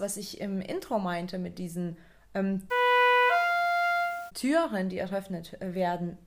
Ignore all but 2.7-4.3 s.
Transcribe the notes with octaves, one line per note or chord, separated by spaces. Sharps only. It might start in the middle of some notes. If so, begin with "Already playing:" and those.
Already playing: B4
F5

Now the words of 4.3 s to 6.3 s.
Türen, die eröffnet werden,